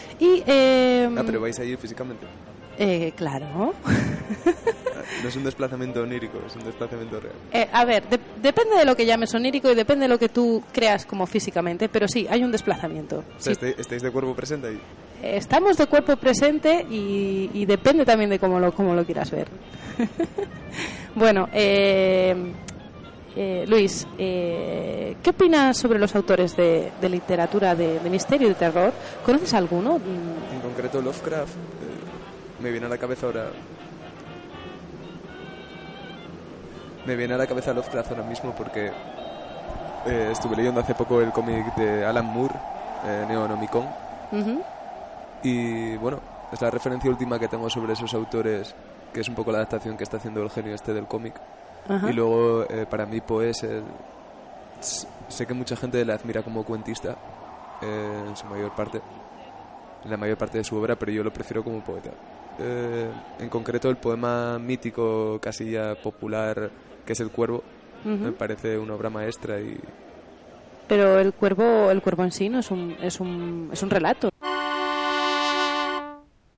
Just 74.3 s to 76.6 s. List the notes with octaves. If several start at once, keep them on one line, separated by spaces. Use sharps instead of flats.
D4 F#4 C6 F#6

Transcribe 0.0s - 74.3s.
Y, eh, ah, pero vais a ir físicamente. Eh, claro. No es un desplazamiento onírico, es un desplazamiento real. Eh, a ver, depende de lo que llames onírico y depende de lo que tú creas como físicamente, pero sí, hay un desplazamiento. ¿Estáis de cuerpo presente ahí? estamos de cuerpo presente y, depende también de cómo lo, cómo lo quieras ver. bueno, eh, eh, Luis, ¿qué opinas sobre los autores de, literatura de, de, misterio y de terror? ¿Conoces alguno? En concreto Lovecraft. me viene a la cabeza ahora me viene a la cabeza Lovecraft ahora mismo porque eh, estuve leyendo hace poco el cómic de Alan Moore, eh, Neonomicon. Y bueno, es la referencia última que tengo sobre esos autores, que es un poco la adaptación que está haciendo el genio este del cómic. Y luego, eh, para mí, pues, sé que mucha gente le admira como cuentista, eh, en su mayor parte, en la mayor parte de su obra, pero yo lo prefiero como poeta. en concreto, el poema mítico, casi ya popular, que es El Cuervo, me parece una obra maestra y... Pero el cuervo, el cuervo en sí no es un, es un, es un relato,